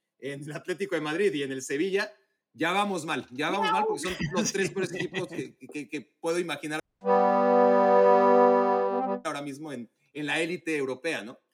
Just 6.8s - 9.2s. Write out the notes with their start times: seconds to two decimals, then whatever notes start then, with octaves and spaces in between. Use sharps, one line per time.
7.03 G3 B3
8.91 B3
8.98 C4
9.04 G3 B3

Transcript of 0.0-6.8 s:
en el Atlético de Madrid y en el Sevilla, ya vamos mal, ya vamos mal porque son los tres peores equipos que, puedo imaginar